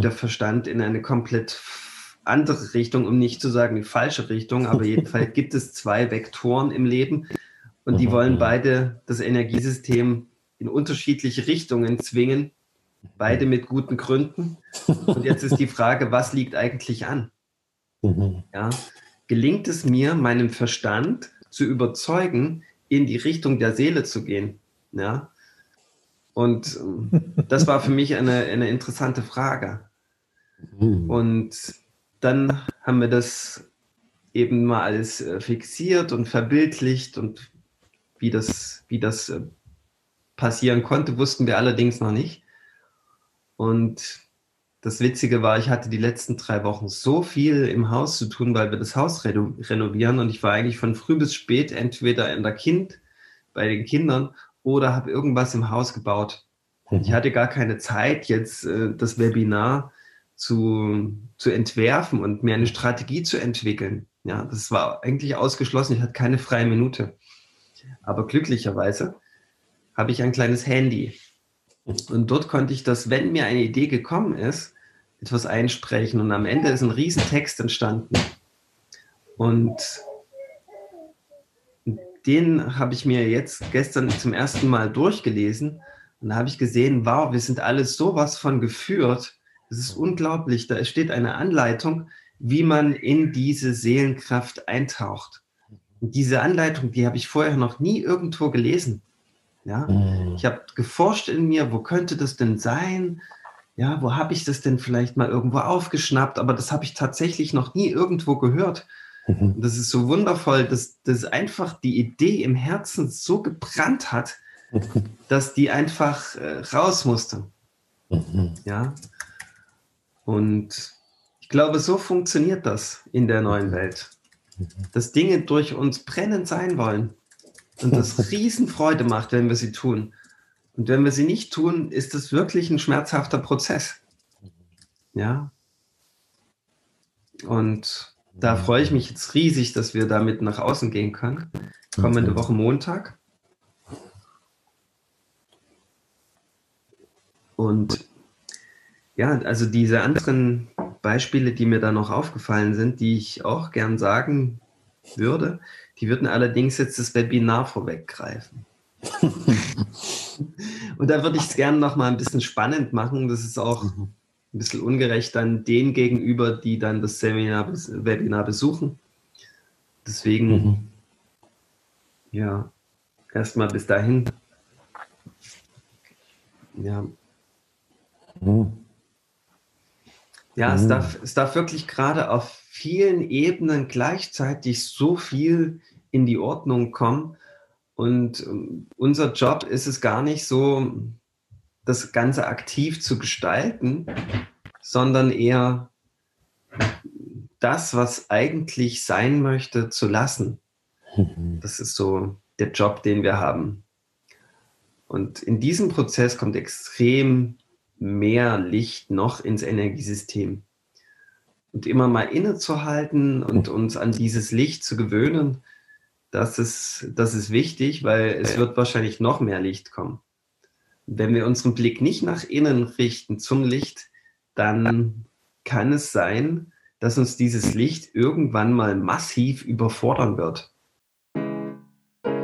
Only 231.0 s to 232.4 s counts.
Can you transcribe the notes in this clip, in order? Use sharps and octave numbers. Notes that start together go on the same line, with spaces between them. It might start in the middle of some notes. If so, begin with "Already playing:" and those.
C#3 E3 G#3
C#3 G#3 C#4 E4 A#4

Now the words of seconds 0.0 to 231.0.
der Verstand in eine komplett andere Richtung, um nicht zu sagen die falsche Richtung, aber jedenfalls gibt es zwei Vektoren im Leben und die mhm. wollen beide das Energiesystem in unterschiedliche Richtungen zwingen, beide mit guten Gründen. Und jetzt ist die Frage, was liegt eigentlich an? Mhm. Ja, gelingt es mir, meinem Verstand zu überzeugen, in die Richtung der Seele zu gehen? Ja. Und ähm, das war für mich eine, eine interessante Frage. Mhm. Und dann haben wir das eben mal alles äh, fixiert und verbildlicht und wie das, wie das äh, passieren konnte, wussten wir allerdings noch nicht. Und das Witzige war, ich hatte die letzten drei Wochen so viel im Haus zu tun, weil wir das Haus reno renovieren und ich war eigentlich von früh bis spät entweder in der Kind, bei den Kindern oder habe irgendwas im Haus gebaut. Mhm. Ich hatte gar keine Zeit, jetzt äh, das Webinar zu, zu entwerfen und mir eine Strategie zu entwickeln. Ja, das war eigentlich ausgeschlossen. Ich hatte keine freie Minute. Aber glücklicherweise habe ich ein kleines Handy und dort konnte ich das, wenn mir eine Idee gekommen ist, etwas einsprechen. Und am Ende ist ein Riesentext entstanden. Und den habe ich mir jetzt gestern zum ersten Mal durchgelesen und da habe ich gesehen, wow, wir sind alles sowas von geführt. Das ist unglaublich. Da steht eine Anleitung, wie man in diese Seelenkraft eintaucht. Und diese Anleitung, die habe ich vorher noch nie irgendwo gelesen. Ja, mhm. ich habe geforscht in mir, wo könnte das denn sein? Ja, wo habe ich das denn vielleicht mal irgendwo aufgeschnappt? Aber das habe ich tatsächlich noch nie irgendwo gehört. Mhm. Das ist so wundervoll, dass das einfach die Idee im Herzen so gebrannt hat, dass die einfach äh, raus musste. Mhm. Ja. Und ich glaube, so funktioniert das in der neuen Welt. Dass Dinge durch uns brennend sein wollen und das Riesenfreude macht, wenn wir sie tun. Und wenn wir sie nicht tun, ist das wirklich ein schmerzhafter Prozess. Ja. Und da freue ich mich jetzt riesig, dass wir damit nach außen gehen können. Kommende Woche Montag. Und ja, also diese anderen Beispiele, die mir da noch aufgefallen sind, die ich auch gern sagen würde, die würden allerdings jetzt das Webinar vorweggreifen. Und da würde ich es gerne noch mal ein bisschen spannend machen. Das ist auch mhm. ein bisschen ungerecht dann denen gegenüber, die dann das Seminar, Webinar besuchen. Deswegen, mhm. ja, erstmal bis dahin. Ja, Mhm. Ja, mhm. es, darf, es darf wirklich gerade auf vielen Ebenen gleichzeitig so viel in die Ordnung kommen. Und ähm, unser Job ist es gar nicht so, das Ganze aktiv zu gestalten, sondern eher das, was eigentlich sein möchte, zu lassen. Mhm. Das ist so der Job, den wir haben. Und in diesem Prozess kommt extrem mehr Licht noch ins Energiesystem. Und immer mal innezuhalten und uns an dieses Licht zu gewöhnen, das ist, das ist wichtig, weil es wird wahrscheinlich noch mehr Licht kommen. Wenn wir unseren Blick nicht nach innen richten zum Licht, dann kann es sein, dass uns dieses Licht irgendwann mal massiv überfordern wird.